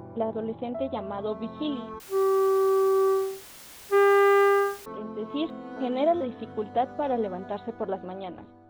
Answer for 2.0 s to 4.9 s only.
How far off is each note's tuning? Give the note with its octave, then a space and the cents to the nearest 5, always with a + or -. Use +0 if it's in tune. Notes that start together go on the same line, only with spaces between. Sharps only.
G4 -30
G4 +35